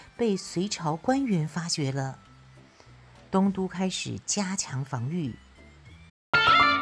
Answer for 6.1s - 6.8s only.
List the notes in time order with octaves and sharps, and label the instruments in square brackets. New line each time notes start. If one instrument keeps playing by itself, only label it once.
[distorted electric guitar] A4 [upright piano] F6
[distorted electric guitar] A#4 [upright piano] E6
[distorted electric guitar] F5
[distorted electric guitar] D5 [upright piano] D6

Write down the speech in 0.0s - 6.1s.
被隋朝官员发觉了，东都开始加强防御。